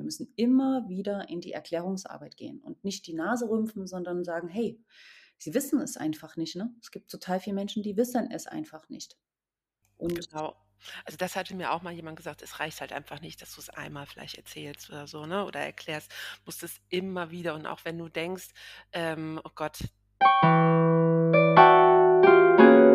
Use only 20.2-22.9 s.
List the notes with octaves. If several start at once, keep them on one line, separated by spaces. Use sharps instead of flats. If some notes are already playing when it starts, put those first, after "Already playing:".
G5 C#6
E3
D5
F#4 E5 F#5 G5 A5 C#6
F4 G4
A#3 B3 C#4 F#4 G#4